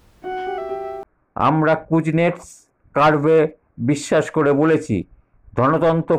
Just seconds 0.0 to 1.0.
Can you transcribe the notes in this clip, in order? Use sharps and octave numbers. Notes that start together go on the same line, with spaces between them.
F#4 F#5
G4
E5
G4